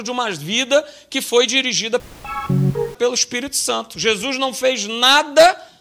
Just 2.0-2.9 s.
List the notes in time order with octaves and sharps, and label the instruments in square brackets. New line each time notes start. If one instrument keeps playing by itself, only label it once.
[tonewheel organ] G#5 C#6 E6
C#3 F#3
G#4 A#4